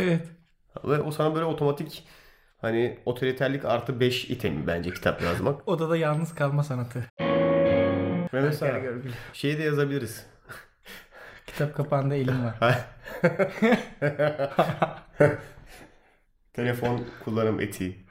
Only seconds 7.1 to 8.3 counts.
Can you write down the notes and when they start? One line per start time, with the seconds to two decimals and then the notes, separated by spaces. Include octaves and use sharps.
7.20 E2 E3 A#3 C#4 F4 C#5
7.66 G2 F3 A#3 C#4
8.12 F3